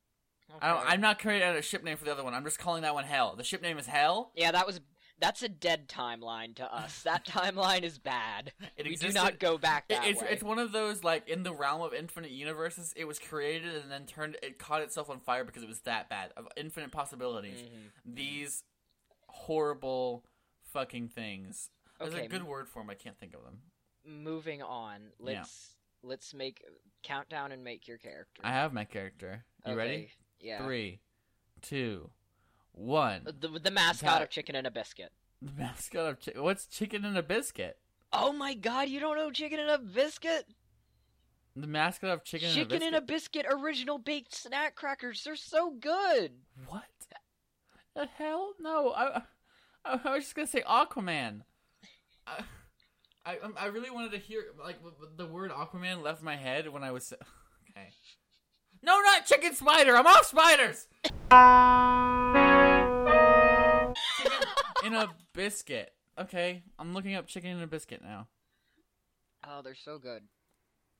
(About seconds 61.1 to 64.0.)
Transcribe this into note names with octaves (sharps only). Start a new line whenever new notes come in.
B3
F#3 C#4
A#3 D#5